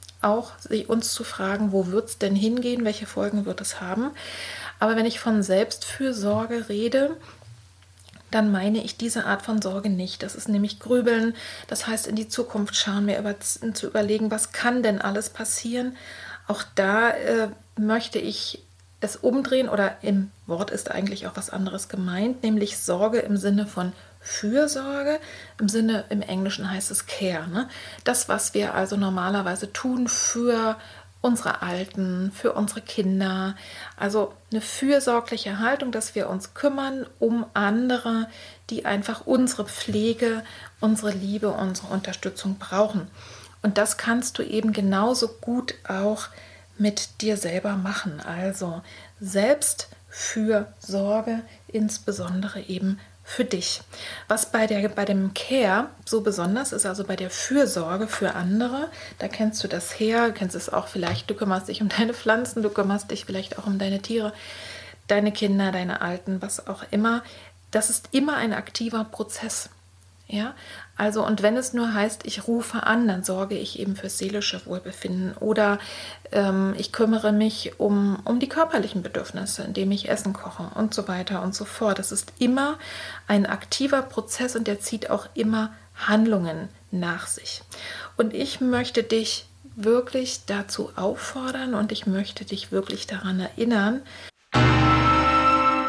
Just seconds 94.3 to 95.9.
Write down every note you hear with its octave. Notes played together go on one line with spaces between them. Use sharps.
D2 B2 C4 D4 D#4 E6